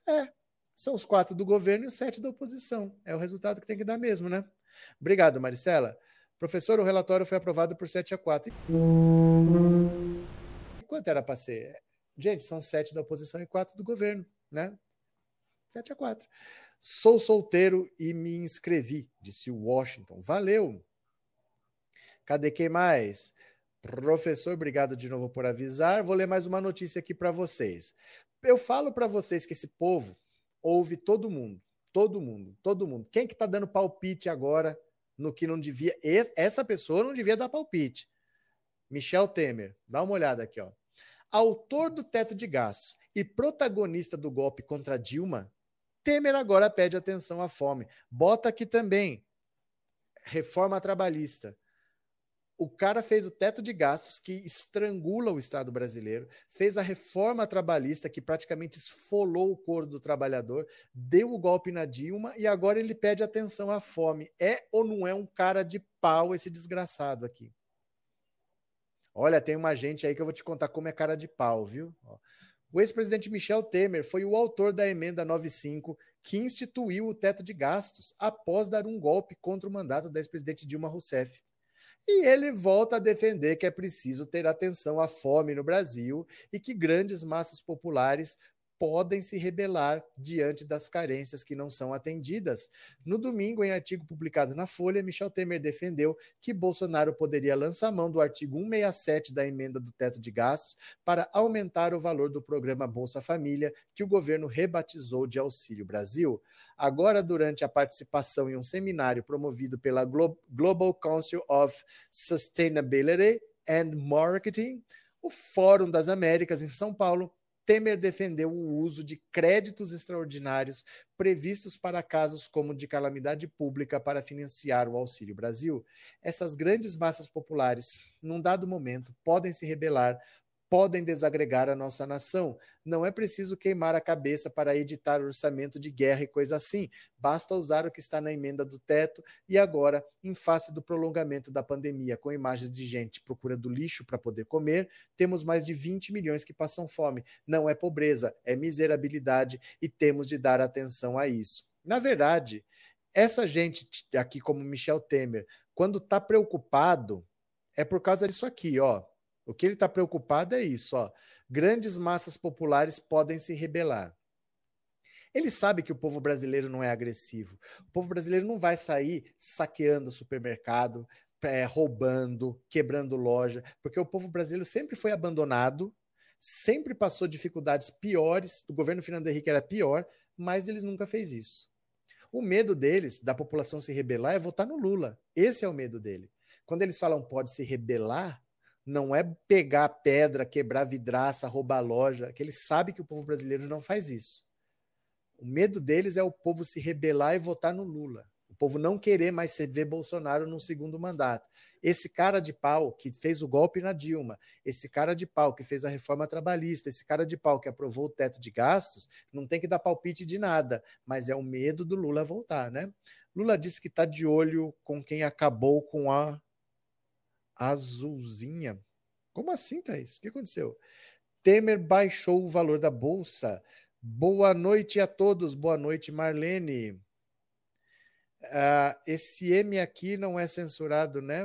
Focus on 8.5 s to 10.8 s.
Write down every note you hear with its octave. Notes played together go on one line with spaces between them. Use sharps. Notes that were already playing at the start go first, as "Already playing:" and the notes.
E3
F3